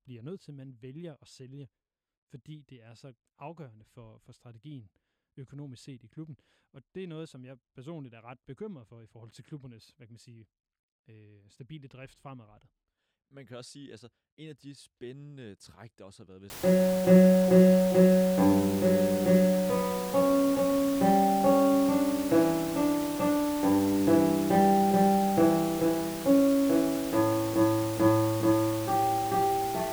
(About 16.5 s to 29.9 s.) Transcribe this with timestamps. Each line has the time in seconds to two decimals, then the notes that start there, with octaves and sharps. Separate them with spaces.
16.63 F#3
17.07 F#3
17.51 F#3
17.94 F#3
18.38 G2
18.82 F#3
19.26 F#3
19.69 B3
20.14 C#4
20.56 C#4
21.01 G3
21.44 C#4
21.88 D4
22.31 E3
22.76 D4
23.19 D4
23.63 G2
24.07 E3
24.50 G3
24.93 G3
25.37 E3
25.81 E3
26.25 C#4
26.69 E3
27.13 A2
27.56 A2
27.99 A2
28.43 A2
28.87 G4
29.31 G4
29.75 A3